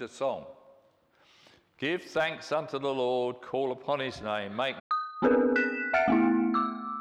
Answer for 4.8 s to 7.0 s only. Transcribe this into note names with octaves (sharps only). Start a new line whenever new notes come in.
D#6
B3 C4 D4 G#4 A#4 B4
F#6 B6 E7
E5 F#5 F6 A6 C#7 D7
A3 B3 E4
D6 E6